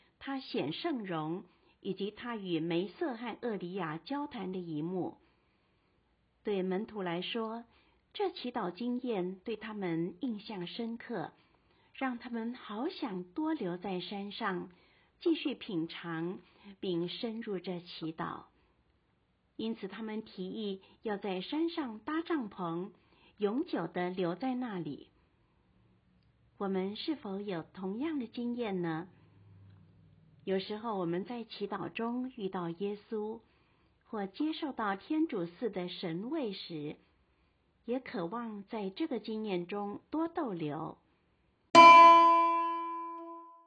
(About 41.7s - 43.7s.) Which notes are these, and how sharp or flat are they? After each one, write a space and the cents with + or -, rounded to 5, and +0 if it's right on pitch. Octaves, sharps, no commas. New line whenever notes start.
E4 +30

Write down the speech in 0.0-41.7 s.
他显圣容，以及他与梅瑟和厄里亚交谈的一幕。对门徒来说，这祈祷经验对他们印象深刻，让他们好想多留在山上，继续品尝并深入这祈祷。因此，他们提议要在山上搭帐篷，永久的留在那里。我们是否有同样的经验呢？有时候我们在祈祷中遇到耶稣，或接受到天主寺的神位时，也渴望在这个经验中多逗留，